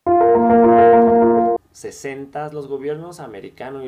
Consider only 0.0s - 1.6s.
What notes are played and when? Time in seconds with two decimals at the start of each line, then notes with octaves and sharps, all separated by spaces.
0.06 F4
0.21 A#4
0.35 A#3
0.50 A#3
0.64 F4
0.78 A#4
0.93 A#3
1.08 A#3
1.22 F4
1.37 A#4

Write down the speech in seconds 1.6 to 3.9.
60 los gobiernos americano y